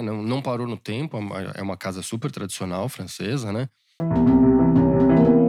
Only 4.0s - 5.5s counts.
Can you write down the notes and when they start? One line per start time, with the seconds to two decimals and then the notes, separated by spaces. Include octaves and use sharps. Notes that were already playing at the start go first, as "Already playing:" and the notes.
Already playing: E3
4.10 C2
4.16 B3
4.26 C2 C4
4.42 C3
4.59 E3
4.75 C2 C#4
4.93 C3
5.00 C4
5.09 E3
5.17 A#3
5.25 E3 B3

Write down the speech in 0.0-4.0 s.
Não, não parou no tempo, é uma casa super tradicional francesa, né?